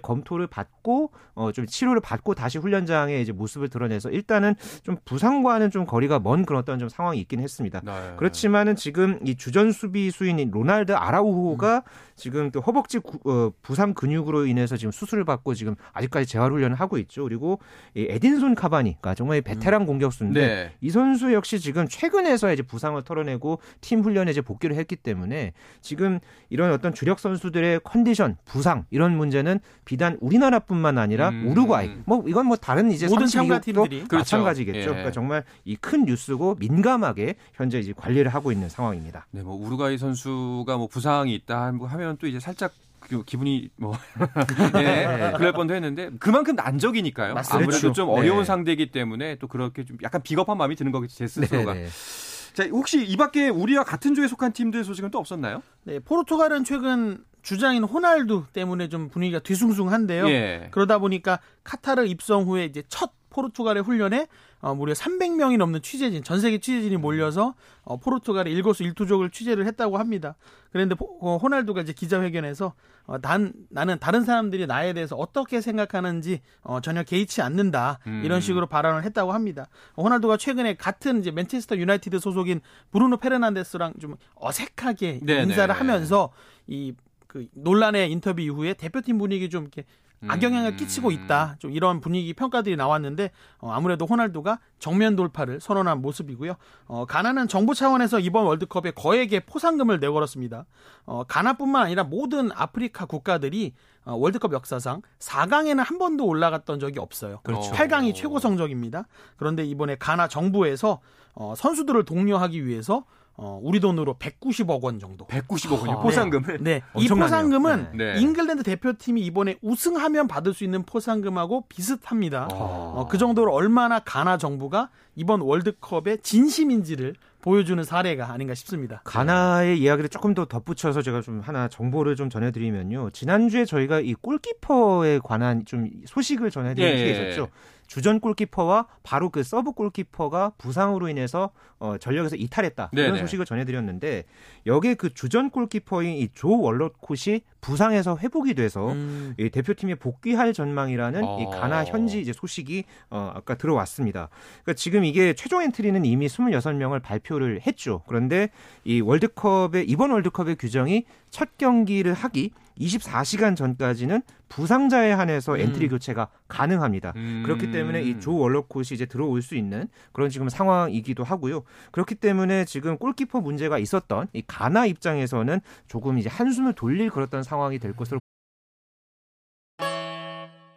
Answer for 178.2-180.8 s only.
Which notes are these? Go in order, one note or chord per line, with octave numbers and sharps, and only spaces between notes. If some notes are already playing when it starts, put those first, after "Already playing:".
E3 C#5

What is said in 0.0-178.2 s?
검토를 받고 어좀 치료를 받고 다시 훈련장에 이제 모습을 드러내서 일단은 좀 부상과는 좀 거리가 먼 그런 어떤 좀 상황이 있긴 했습니다. 네. 그렇지만은 지금 이 주전 수비수인 로날드 아라우호가 음. 지금 그 허벅지 구, 어, 부상 근육으로 인해서 지금 수술을 받고 지금 아직까지 재활 훈련을 하고 있죠. 그리고 이 에딘손 카바니가 정말 베테랑 음. 공격수인데 네. 이 선수 역시 지금 최근에서 이제 부상을 털어내고 팀 훈련에 이제 복귀를 했기 때문에 지금 이런 어떤 주력 선수들의 컨디션, 부상 이런 문제는 비단 우리나라뿐만 아니라 음. 우루과이 뭐 이건 뭐 다른 이제 모든 참가 팀들이 그렇죠. 마찬가지겠죠. 예. 그러니까 정말 이큰 뉴스고 민감하게 현재 이제 관 관리를 하고 있는 상황입니다. 네, 뭐 우루과이 선수가 뭐 부상이 있다 하면 또 이제 살짝 기분이 뭐 예, 네, 그럴 뻔도 했는데 그만큼 난적이니까요. 맞습니다. 아무래도 그렇죠. 좀 어려운 네. 상대이기 때문에 또 그렇게 좀 약간 비겁한 마음이 드는 거겠지 제 스스로가. 네, 네. 자, 혹시 이 밖에 우리와 같은 조에 속한 팀들 소식은 또 없었나요? 네, 포르투갈은 최근 주장인 호날두 때문에 좀 분위기가 뒤숭숭한데요. 예. 그러다 보니까 카타르 입성 후에 이제 첫 포르투갈의 훈련에 어, 무려 300명이 넘는 취재진, 전 세계 취재진이 몰려서 어, 포르투갈의 일거수 일투족을 취재를 했다고 합니다. 그런데 어, 호날두가 이제 기자회견에서 어, 단 나는 다른 사람들이 나에 대해서 어떻게 생각하는지 어, 전혀 개의치 않는다 음. 이런 식으로 발언을 했다고 합니다. 호날두가 최근에 같은 이제 맨체스터 유나이티드 소속인 브루노 페르난데스랑 좀 어색하게 네네. 인사를 하면서 이그 논란의 인터뷰 이후에 대표팀 분위기 좀 이렇게 악영향을 끼치고 있다. 좀 이런 분위기 평가들이 나왔는데 어, 아무래도 호날두가 정면 돌파를 선언한 모습이고요. 어, 가나는 정부 차원에서 이번 월드컵에 거액의 포상금을 내걸었습니다. 어, 가나뿐만 아니라 모든 아프리카 국가들이 어, 월드컵 역사상 4강에는 한 번도 올라갔던 적이 없어요. 그렇죠. 8강이 최고 성적입니다. 그런데 이번에 가나 정부에서 어, 선수들을 독려하기 위해서 어, 우리 돈으로 190억 원 정도. 190억 원이요? 포상금을? 네. 이 포상금은 네. 네. 잉글랜드 대표팀이 이번에 우승하면 받을 수 있는 포상금하고 비슷합니다. 어, 그 정도로 얼마나 가나 정부가 이번 월드컵에 진심인지를 보여주는 사례가 아닌가 싶습니다. 가나의 이야기를 조금 더 덧붙여서 제가 좀 하나 정보를 좀 전해드리면요. 지난주에 저희가 이 골키퍼에 관한 좀 소식을 전해드린 게 예. 있었죠. 주전 골키퍼와 바로 그 서브 골키퍼가 부상으로 인해서 어, 전력에서 이탈했다 이런 네네. 소식을 전해드렸는데 여기에 그 주전 골키퍼인 이조 월러콧이 부상에서 회복이 돼서 음. 이 대표팀에 복귀할 전망이라는 어. 이 가나 현지 이제 소식이 어, 아까 들어왔습니다. 그러니까 지금 이게 최종 엔트리는 이미 26명을 발표를 했죠. 그런데 이 월드컵의 이번 월드컵의 규정이 첫 경기를 하기 24시간 전까지는 부상자에 한해서 음. 엔트리 교체가 가능합니다. 음. 그렇기 때문에 이조 월러콧이 이제 들어올 수 있는 그런 지금 상황이기도 하고요. 그렇기 때문에 지금 골키퍼 문제가 있었던 이 가나 입장에서는 조금 이제 한숨을 돌릴 그랬던 상황이 될 것으로